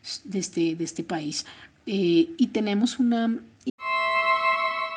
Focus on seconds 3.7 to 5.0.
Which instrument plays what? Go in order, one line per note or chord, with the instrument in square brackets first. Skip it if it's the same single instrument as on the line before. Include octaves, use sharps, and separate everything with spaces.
[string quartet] E5 C6 C#6 E6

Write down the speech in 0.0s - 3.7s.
de, este, de este país. Eh, y tenemos una,